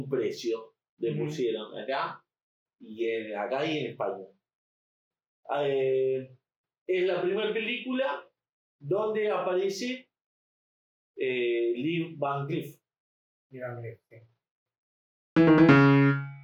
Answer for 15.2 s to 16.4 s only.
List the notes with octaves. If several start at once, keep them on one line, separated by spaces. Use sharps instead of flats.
E3
D#3
E3
C#3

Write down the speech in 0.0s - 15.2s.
un precio, le pusieron acá, y en, acá y en España. Es la primera película donde aparece Lee Van Cleef. Dígame, sí.